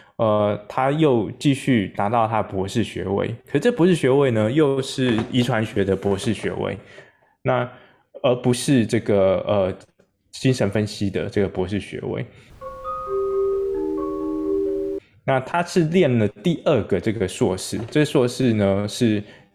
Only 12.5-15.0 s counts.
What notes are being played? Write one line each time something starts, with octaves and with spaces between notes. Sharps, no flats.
C5 C#6
C5 D#6
G4
G4
A#4
D#4
C#5 C#6
D#4
G4
C#5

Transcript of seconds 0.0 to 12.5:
呃，他又继续拿到他的博士学位，可是这博士学位呢，又是遗传学的博士学位，那而不是这个呃精神分析的这个博士学位。